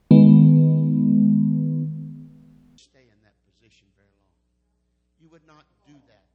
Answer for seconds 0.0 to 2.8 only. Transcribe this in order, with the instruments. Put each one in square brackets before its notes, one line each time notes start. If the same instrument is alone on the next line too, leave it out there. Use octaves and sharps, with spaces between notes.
[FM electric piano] D#3 G#3 B3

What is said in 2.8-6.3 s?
stay in that position very long. You would not do that.